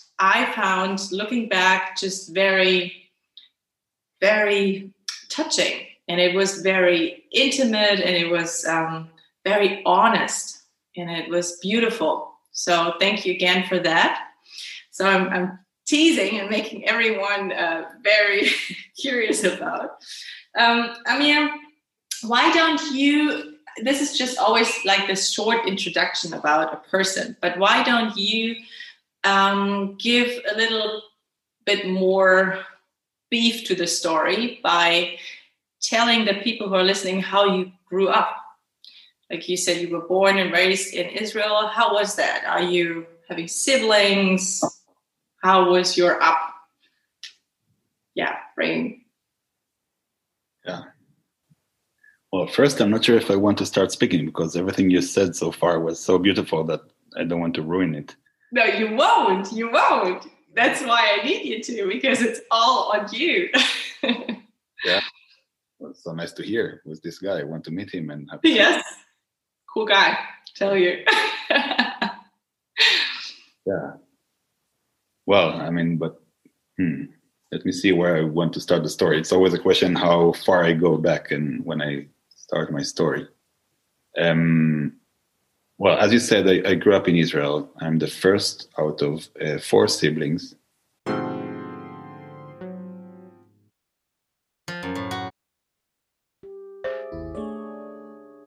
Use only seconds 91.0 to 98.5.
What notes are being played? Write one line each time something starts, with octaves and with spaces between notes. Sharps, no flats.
G#2 B2 D3 F3 A3 C4 F#5 C6
F#3
F3
F#2
A2
F#4
G4
G#4 C5 D5 E5
G1 D#2 E4
A3 D4 G#4 C#5 D5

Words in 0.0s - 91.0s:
I found looking back just very, very touching. And it was very intimate and it was um, very honest and it was beautiful. So, thank you again for that. So, I'm, I'm teasing and making everyone uh, very curious about. Um, Amir, why don't you this is just always like this short introduction about a person, but why don't you um, give a little bit more beef to the story by telling the people who are listening how you grew up? Like you said, you were born and raised in Israel. How was that? Are you having siblings? How was your up? Yeah, bring. Yeah. Well, first, I'm not sure if I want to start speaking because everything you said so far was so beautiful that I don't want to ruin it. No, you won't. You won't. That's why I need you to because it's all on you. Yeah. Well, so nice to hear. with this guy? I want to meet him and have yes, cool guy. Tell you. yeah. Well, I mean, but hmm, let me see where I want to start the story. It's always a question how far I go back and when I start my story. Um, well, as you said, I, I, grew up in Israel. I'm the first out of uh, four siblings.